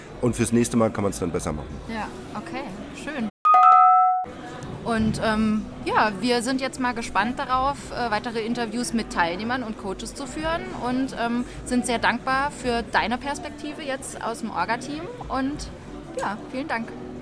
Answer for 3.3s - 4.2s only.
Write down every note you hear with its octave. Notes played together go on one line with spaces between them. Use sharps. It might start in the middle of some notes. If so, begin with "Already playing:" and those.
D#6
F#5
E6
F#5